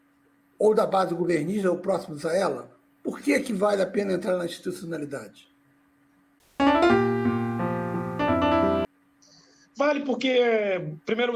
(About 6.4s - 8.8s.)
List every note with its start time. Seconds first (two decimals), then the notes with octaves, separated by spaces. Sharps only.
6.60 C#4
6.67 D4
6.75 E4
6.82 F4
6.90 A#2 G4
7.25 A#2
7.59 F3
7.94 F3
8.19 D4
8.28 F2 E4
8.42 D4
8.52 E4
8.63 G3